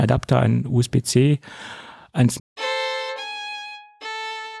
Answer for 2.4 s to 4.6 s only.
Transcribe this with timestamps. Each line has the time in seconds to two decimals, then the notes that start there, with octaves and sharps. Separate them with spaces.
2.57 A4 C5
3.17 G#5
4.01 A4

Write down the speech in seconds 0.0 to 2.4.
einem Adapter an USB-C ans